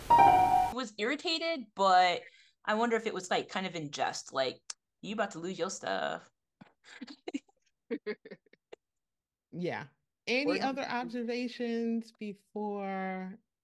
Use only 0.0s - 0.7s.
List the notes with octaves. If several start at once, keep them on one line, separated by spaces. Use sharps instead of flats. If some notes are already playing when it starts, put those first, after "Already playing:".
A#5
G5
F#5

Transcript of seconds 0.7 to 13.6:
was irritated, but I wonder if it was like kind of in jest, like you about to lose your stuff. yeah. Any other observations before